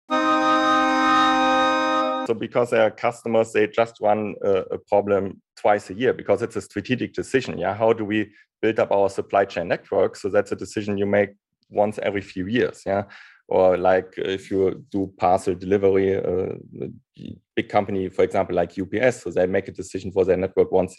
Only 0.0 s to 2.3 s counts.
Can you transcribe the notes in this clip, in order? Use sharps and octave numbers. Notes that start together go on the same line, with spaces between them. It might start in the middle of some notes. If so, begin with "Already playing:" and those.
C4 D#4 D#6